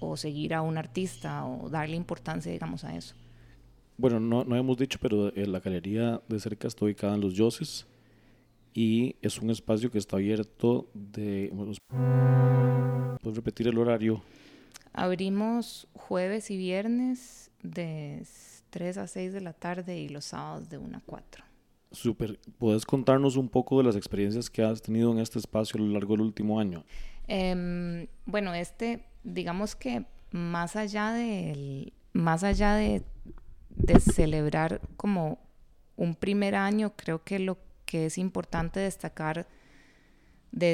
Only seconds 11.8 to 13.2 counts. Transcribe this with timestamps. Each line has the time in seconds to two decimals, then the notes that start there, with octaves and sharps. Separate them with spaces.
11.93 C3 B3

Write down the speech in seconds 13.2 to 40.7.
puedes repetir el horario? Abrimos jueves y viernes de 3 a 6 de la tarde y los sábados de 1 a 4. Súper. ¿Puedes contarnos un poco de las experiencias que has tenido en este espacio a lo largo del último año? Eh, bueno, este, digamos que más allá del, más allá de, de celebrar como un primer año, creo que lo que es importante destacar de